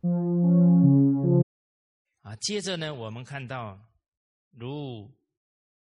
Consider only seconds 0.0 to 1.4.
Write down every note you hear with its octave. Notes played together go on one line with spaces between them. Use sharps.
F3
C#4
C#3
F3